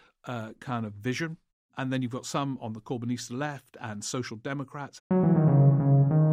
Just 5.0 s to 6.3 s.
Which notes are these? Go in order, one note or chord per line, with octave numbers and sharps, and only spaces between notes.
F#3
E3
D#3
C#3
C#3
D#3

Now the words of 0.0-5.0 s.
uh, kind of vision. And then you've got some on the Corbynista left and social democrats.